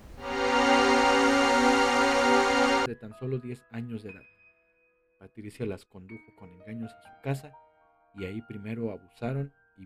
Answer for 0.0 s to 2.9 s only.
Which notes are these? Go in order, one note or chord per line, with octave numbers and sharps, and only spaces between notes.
B3 C#4 G4 A#5 F6 C7